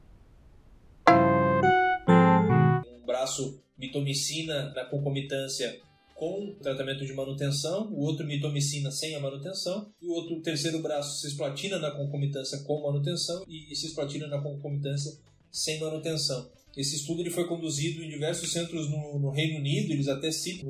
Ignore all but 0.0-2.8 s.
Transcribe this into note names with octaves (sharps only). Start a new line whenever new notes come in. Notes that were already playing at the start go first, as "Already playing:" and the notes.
G2 C#3 F3 E4 C5 F5
F#4 F#5
G#2 F3 G#3 C4 A4 A5
B2 D#3 F#4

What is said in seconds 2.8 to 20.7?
Um braço mitomicina na concomitância com tratamento de manutenção, o outro mitomicina sem a manutenção, e o outro terceiro braço cisplatina na concomitância com manutenção e cisplatina na concomitância sem manutenção. Esse estudo ele foi conduzido em diversos centros no, no Reino Unido, eles até citam